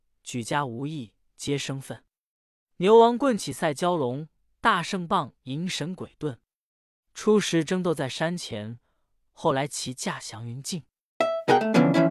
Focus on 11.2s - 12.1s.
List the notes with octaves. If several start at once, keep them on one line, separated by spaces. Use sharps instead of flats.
E5
B2 G#4 A#4 F#5 G5
A3
D3 E3 F3 B3 C#4 D4
E3 F3 C#4 E4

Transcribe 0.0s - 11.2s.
举家无义皆生愤。牛王棍起赛蛟龙，大圣棒迎神鬼遁。初时争斗在山前，后来骑驾祥云尽。